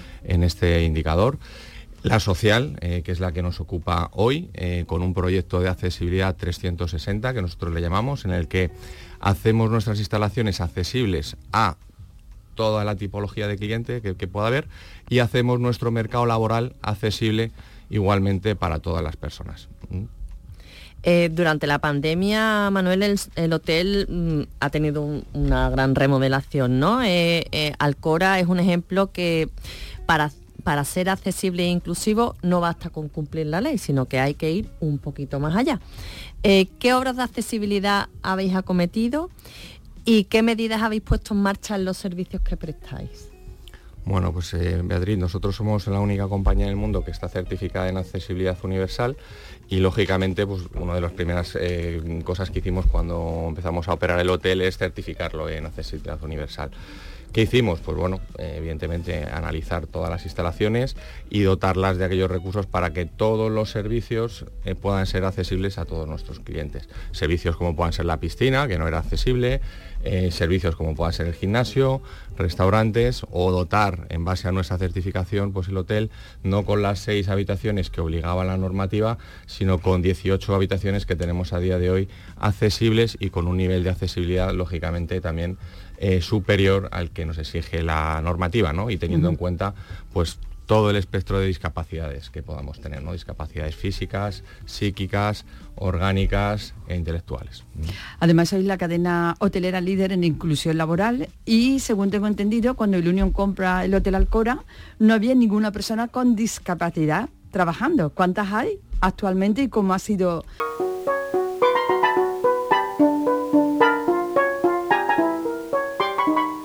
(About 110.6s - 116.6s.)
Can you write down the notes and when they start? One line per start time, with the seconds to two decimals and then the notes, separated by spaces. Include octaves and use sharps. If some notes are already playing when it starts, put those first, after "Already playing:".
Already playing: A#4 C#6 D#6
110.80 F#4
111.07 C#5
111.34 F#4
111.62 B4 C6 D6
111.75 A#5 C6
111.89 F#4 A#5 C6
112.03 A5 B5
112.17 F#4
112.44 B4
112.71 G4 A5 B5
112.99 D4
113.27 B4
113.53 D4
113.80 A#4 A5 B5
114.08 F4
114.36 C#5
114.64 F4
114.91 G4 G#5 A#5
115.09 G#5 A#5
115.18 E4
115.45 A#4
115.73 C#5
116.00 G4 C6 D6
116.18 B5 C#6
116.27 D#4
116.36 B5 C#6